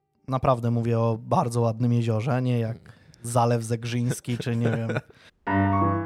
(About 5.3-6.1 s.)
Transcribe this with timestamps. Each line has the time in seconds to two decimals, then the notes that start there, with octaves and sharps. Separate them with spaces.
5.47 G2 A#5
5.64 G2
5.72 C#6
5.81 E3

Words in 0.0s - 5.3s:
naprawdę mówię o bardzo ładnym jeziorze, nie jak Zalew Zegrzyński, czy nie wiem,